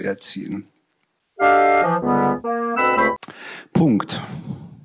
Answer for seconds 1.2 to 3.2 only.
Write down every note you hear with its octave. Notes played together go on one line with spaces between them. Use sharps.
D4 F#4 G4 A4 D#5 F5
E3 F3
C#2 G#2 D3 G3 B3
A#3
D2 B2 C4 F#5 B5 E6
C#2 G2 A3 C4 C5 B5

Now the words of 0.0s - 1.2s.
erziehen.